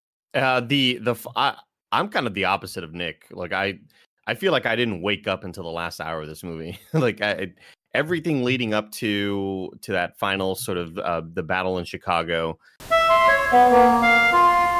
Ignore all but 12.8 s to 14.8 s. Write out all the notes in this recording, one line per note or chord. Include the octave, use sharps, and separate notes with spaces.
E5
C6
C#5
B3
A#3
F5
F4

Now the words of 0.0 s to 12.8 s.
Uh, the the I, I'm kind of the opposite of Nick. Like I I feel like I didn't wake up until the last hour of this movie. like I, everything leading up to to that final sort of uh, the battle in Chicago.